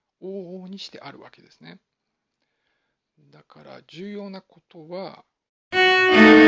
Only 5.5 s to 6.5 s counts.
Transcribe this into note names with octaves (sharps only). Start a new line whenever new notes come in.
F#4
A3 A#3 D#4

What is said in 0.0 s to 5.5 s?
往々にしてあるわけですね。だから重要なことは、